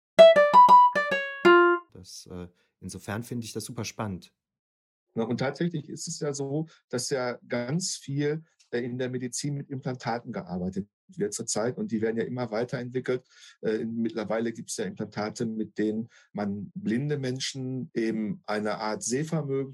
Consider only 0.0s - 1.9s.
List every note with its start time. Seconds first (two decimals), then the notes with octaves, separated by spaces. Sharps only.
0.19 E5
0.36 D5
0.54 B5
0.69 B5
0.95 D5
1.11 C#5
1.45 F4